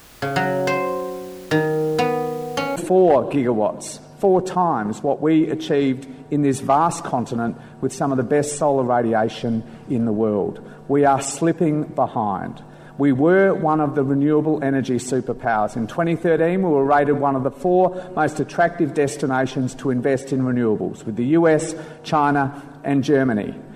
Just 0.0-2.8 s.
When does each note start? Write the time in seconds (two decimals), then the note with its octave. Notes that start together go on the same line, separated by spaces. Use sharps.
0.22 C#3
0.36 F#3
0.67 C5
1.51 D#3
1.98 B3
2.57 C#4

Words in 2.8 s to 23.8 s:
four gigawatts, four times what we achieved in this vast continent with some of the best solar radiation in the world. We are slipping behind. We were one of the renewable energy superpowers. In 2013, we were rated one of the four most attractive destinations to invest in renewables, with the US, China, and Germany.